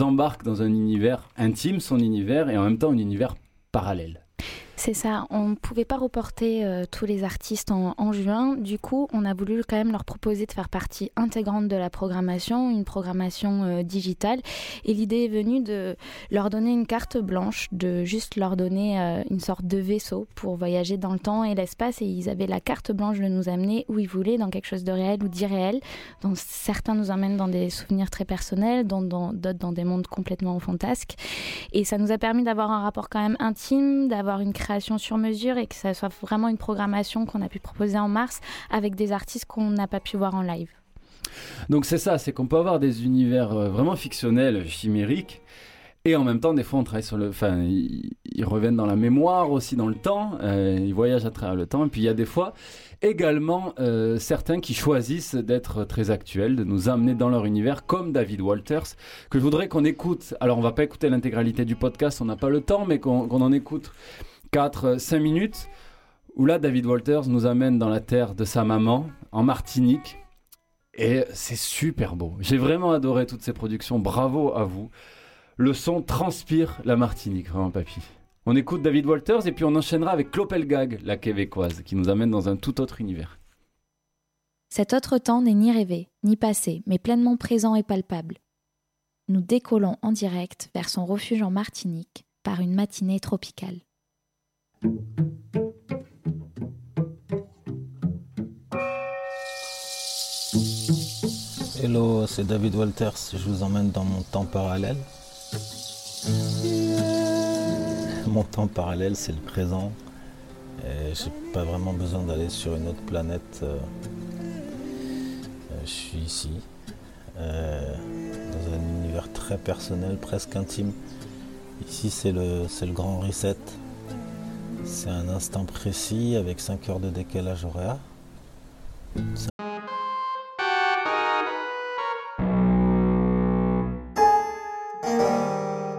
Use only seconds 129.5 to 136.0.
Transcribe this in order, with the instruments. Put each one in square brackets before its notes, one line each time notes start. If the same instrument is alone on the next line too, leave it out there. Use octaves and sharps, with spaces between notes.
[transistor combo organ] G#3
C5
F#4 G4 F#5 G5 A5
D#4 F#4 G#4 A#4 D#5
B4
A#4 C#5
[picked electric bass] B1
[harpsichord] G#4 A5 [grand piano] A4 G#5
[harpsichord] D#3 A#3
G#2 D#3 G3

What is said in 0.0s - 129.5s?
embarque dans un univers intime, son univers, et en même temps un univers parallèle. C'est ça, on ne pouvait pas reporter euh, tous les artistes en, juin. Du coup, on a voulu quand même leur proposer de faire partie intégrante de la programmation, une programmation euh, digitale. Et l'idée est venue de leur donner une carte blanche, de juste leur donner euh, une sorte de vaisseau pour voyager dans le temps et l'espace. Et ils avaient la carte blanche de nous amener où ils voulaient, dans quelque chose de réel ou d'irréel. Donc certains nous emmènent dans des souvenirs très personnels, dans- dans- d'autres dans des mondes complètement fantasques. Et ça nous a permis d'avoir un rapport quand même intime, d'avoir une création sur mesure et que ça soit vraiment une programmation qu'on a pu proposer en mars avec des artistes qu'on n'a pas pu voir en live. Donc c'est ça, c'est qu'on peut avoir des univers euh, vraiment fictionnels, chimériques, et en même temps, des fois, on travaille sur le. Enfin, ils, reviennent dans la mémoire aussi, dans le temps, euh, ils voyagent à travers le temps, et puis il y a des fois également euh, certains qui choisissent d'être très actuels, de nous amener dans leur univers, comme David Walters, que je voudrais qu'on écoute. Alors, on va pas écouter l'intégralité du podcast, on n'a pas le temps, mais qu'on en écoute 4-5 minutes, où là, David Walters nous amène dans la terre de sa maman, en Martinique. Et c'est super beau. J'ai vraiment adoré toutes ces productions. Bravo à vous. Le son transpire la Martinique, vraiment, papy. On écoute David Walters et puis on enchaînera avec Clopelgag, la québécoise, qui nous amène dans un tout autre univers. Cet autre temps n'est ni rêvé, ni passé, mais pleinement présent et palpable. Nous décollons en direct vers son refuge en Martinique par une matinée tropicale. Hello, c'est David Walters. Je vous emmène dans mon temps parallèle. Mon temps parallèle, c'est le présent. Et j'ai pas vraiment besoin d'aller sur une autre planète. Euh, euh, je suis ici, euh, dans un univers très personnel, presque intime. Ici, c'est le, c'est le grand reset. C'est un instant précis avec 5 heures de décalage horaire. C'est